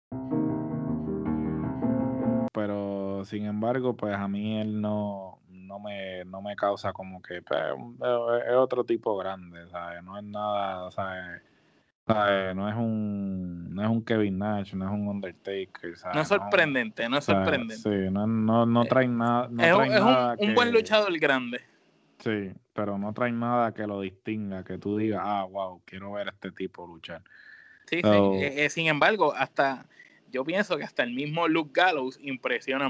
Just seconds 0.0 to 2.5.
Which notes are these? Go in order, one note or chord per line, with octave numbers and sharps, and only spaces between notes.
C2
C3 D#3 A#3 D#4
C2
C3 D#3 A#3 D#4
D#2
D#3 G3
D#2
D#3 G3
C2
A#2 A3 C4
C2
A#2 A3 C4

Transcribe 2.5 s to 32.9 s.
pero sin embargo, pues a mí él no, no, me, no me causa como que pues, es otro tipo grande, ¿sabes? No es nada, ¿sabes? No es un no es un Kevin Nash, no es un Undertaker. No es sorprendente, no es sorprendente. Sí, no, no, no trae nada. No es, un, buen luchador grande. Sí, pero no trae nada que lo distinga, que tú digas, ah, wow, quiero ver a este tipo luchar. Sí, sí. Eh, eh, sin embargo, hasta yo pienso que hasta el mismo Luke Gallows impresiona